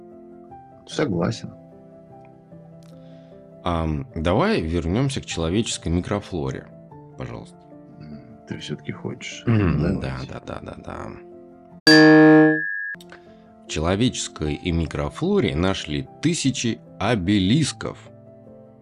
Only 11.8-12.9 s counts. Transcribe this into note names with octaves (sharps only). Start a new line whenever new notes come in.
D#3 G#6 A6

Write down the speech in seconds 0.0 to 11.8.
Согласен. А, давай вернемся к человеческой микрофлоре, пожалуйста. Ты все-таки хочешь. Mm, да, да, да, да, да.